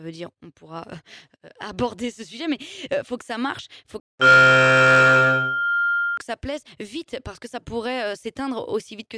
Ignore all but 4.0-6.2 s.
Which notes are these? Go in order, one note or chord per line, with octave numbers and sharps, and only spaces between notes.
C3 F6